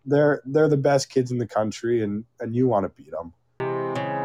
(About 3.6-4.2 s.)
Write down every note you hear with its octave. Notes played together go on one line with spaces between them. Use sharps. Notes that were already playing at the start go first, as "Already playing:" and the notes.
Already playing: C3 E3 G#3 C4
C#3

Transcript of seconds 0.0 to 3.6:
they're they're the best kids in the country, and and you want to beat them.